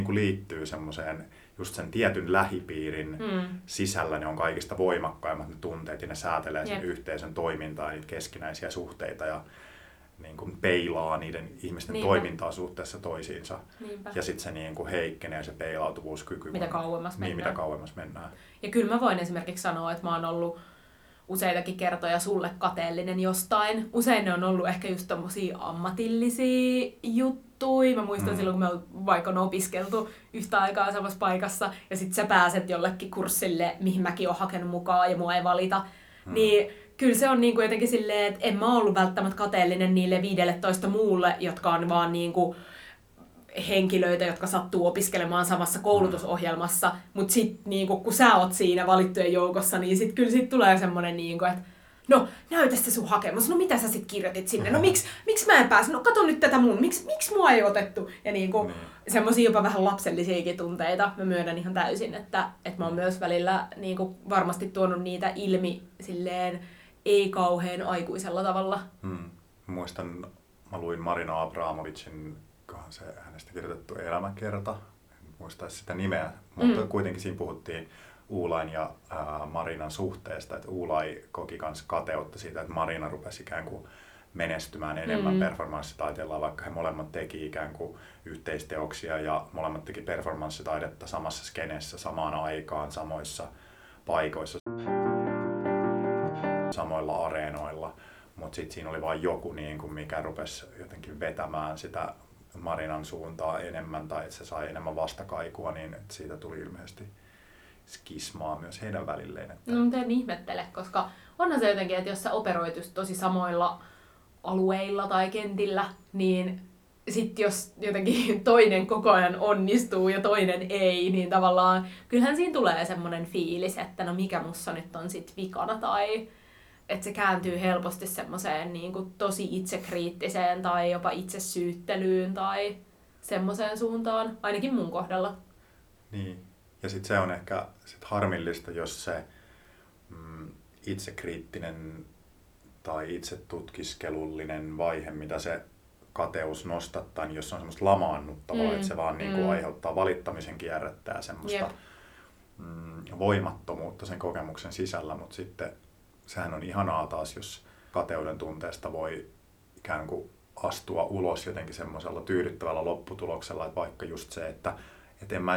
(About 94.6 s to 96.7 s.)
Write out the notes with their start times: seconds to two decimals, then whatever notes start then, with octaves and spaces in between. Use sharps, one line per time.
94.66 A#2
94.86 G3 D4 G4
95.05 A#2
95.25 G3 D4 G4
95.44 A#2
95.64 G3 D4 G4
95.83 A#2
96.04 G3 D4 G4
96.23 D#3
96.43 G3 D4